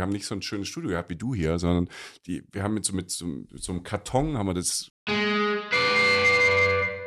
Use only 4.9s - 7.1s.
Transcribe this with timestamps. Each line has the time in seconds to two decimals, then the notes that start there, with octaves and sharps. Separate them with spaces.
5.08 G#3
5.72 B4 D5 C7